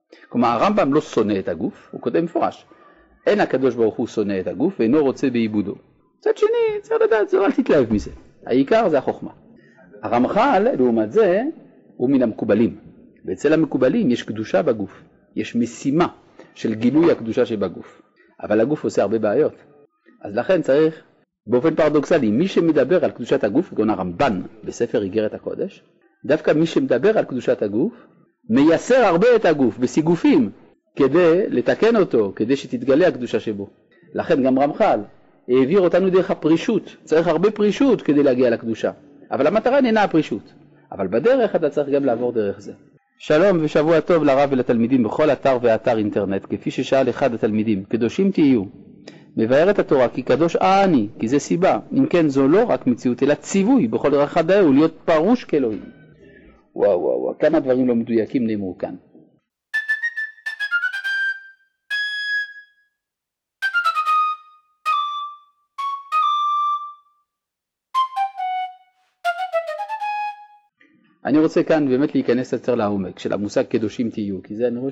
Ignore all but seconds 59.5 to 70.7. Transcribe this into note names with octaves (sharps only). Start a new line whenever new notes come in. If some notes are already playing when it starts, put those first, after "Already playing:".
A6
A6
A#6
A6
A6
G#6
F6
F#6
G6
G6
G#6
G6
F6
E6
D#6
D#6
D#6
D6
C#6
D#6
D6
C6
G5
F#5
F5
F#5
E5
D#5
G#5
A5
G#5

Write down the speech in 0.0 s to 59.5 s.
כלומר, הרמב"ם לא שונא את הגוף, הוא כותב מפורש. אין הקדוש ברוך הוא שונא את הגוף ואינו רוצה בעיבודו. מצד שני, צריך לדעת, אל תתלהב מזה. העיקר זה החוכמה. הרמח"ל, לעומת זה, הוא מן המקובלים. ואצל המקובלים יש קדושה בגוף. יש משימה של גילוי הקדושה שבגוף. אבל הגוף עושה הרבה בעיות. אז לכן צריך, באופן פרדוקסלי, מי שמדבר על קדושת הגוף, כגון הרמב"ן בספר איגרת הקודש, דווקא מי שמדבר על קדושת הגוף, מייסר הרבה את הגוף בסיגופים כדי לתקן אותו, כדי שתתגלה הקדושה שבו. לכן גם רמח"ל העביר אותנו דרך הפרישות, צריך הרבה פרישות כדי להגיע לקדושה, אבל המטרה אינה הפרישות, אבל בדרך אתה צריך גם לעבור דרך זה. שלום ושבוע טוב לרב ולתלמידים בכל אתר ואתר אינטרנט, כפי ששאל אחד התלמידים, קדושים תהיו. מבארת התורה כי קדוש אני, כי זה סיבה. אם כן זו לא רק מציאות, אלא ציווי בכל הדאהו להיות פרוש כאלוהים. וואו וואו וואו, כמה דברים לא מדויקים נאמרו כאן.